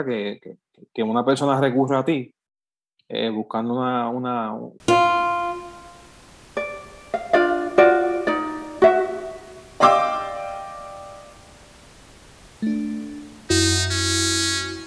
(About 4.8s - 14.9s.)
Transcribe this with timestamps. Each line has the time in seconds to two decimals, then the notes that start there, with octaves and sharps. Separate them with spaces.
4.88 F4
6.57 D5
7.14 F5
7.33 D4 F4 D5 F5
7.78 F4 F#4 D5
8.27 D#4 D5
8.82 F#4 E5
9.80 D5 D#5 F5 G5 D6 E6
12.62 A3 D4
13.50 F#2 D#4 E4 F#4
13.91 C#4